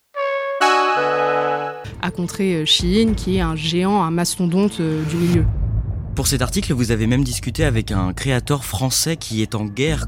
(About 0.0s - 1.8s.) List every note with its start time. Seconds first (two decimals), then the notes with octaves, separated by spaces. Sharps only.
0.16 C#5
0.61 D4 F#4 D#5 G#5 E6 F#6
0.97 D3 B3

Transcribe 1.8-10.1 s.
à contrer euh, Shein, qui est un géant, un mastodonte euh, du milieu. Pour cet article, vous avez même discuté avec un créateur français qui est en guerre